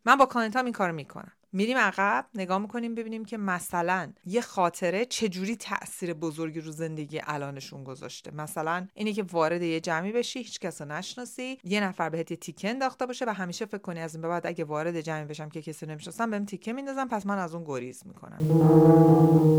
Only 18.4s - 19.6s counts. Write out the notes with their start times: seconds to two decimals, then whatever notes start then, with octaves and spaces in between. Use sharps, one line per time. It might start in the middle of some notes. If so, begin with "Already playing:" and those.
Already playing: D#3
18.50 E3
18.61 D#3
18.66 E3
18.84 E3
19.08 D3
19.34 D#3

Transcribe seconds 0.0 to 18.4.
من با client ام این کارو می‌کنم. میریم عقب نگاه می‌کنیم ببینیم که مثلا یه خاطره چجوری تاثیر بزرگی رو زندگی الانشون گذاشته. مثلا اینی که وارد یه جمعی بشی هیچ کس رو نشناسی یه نفر بهت یه تیکه انداخته باشه و همیشه فکر کنی از این به بعد اگه وارد جمعی بشم که کسی نمی‌شناسم بهم تیکه میندازن پس من از اون گریز می‌کنم.